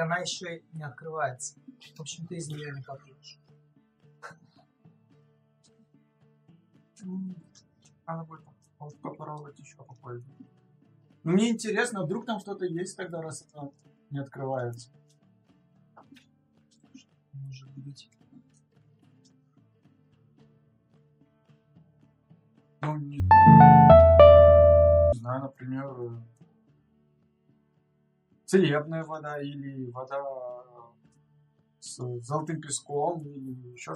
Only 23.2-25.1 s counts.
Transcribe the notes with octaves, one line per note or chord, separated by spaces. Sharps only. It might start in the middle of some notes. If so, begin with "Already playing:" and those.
Already playing: F#2
A5
C#3 E3 A3
F#5
E2 E5
D5